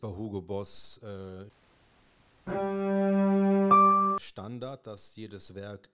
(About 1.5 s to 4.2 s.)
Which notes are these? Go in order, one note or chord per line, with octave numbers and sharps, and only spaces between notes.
G3
D6